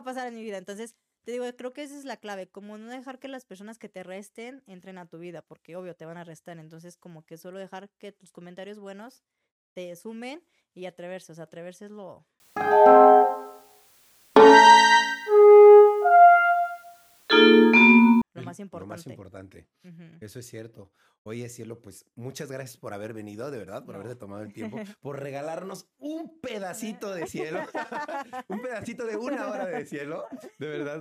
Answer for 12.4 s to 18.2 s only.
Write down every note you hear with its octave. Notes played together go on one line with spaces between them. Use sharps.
G#4 G5
D#5 F#5 A5
C4
A3 C#4 A#5 G6 B6
G#4
F5
A#3 D#4 F4 G#4 A4
A#3 B3 F#4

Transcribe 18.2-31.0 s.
lo más importante. Lo más importante. Eso es cierto. Oye, cielo, pues muchas gracias por haber venido, de verdad, por haberte tomado el tiempo, por regalarnos un pedacito de cielo, un pedacito de una hora de cielo. De verdad,